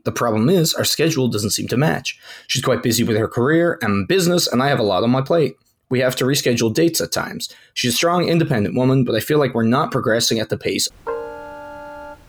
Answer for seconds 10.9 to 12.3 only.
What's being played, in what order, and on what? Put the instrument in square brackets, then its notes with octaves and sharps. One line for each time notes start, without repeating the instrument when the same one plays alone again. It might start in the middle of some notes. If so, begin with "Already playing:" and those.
[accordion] D4 G#5 F6 [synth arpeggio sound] A#4 C5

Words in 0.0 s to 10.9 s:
The problem is our schedule doesn't seem to match. She's quite busy with her career and business, and I have a lot on my plate. We have to reschedule dates at times. She's a strong, independent woman, but I feel like we're not progressing at the pace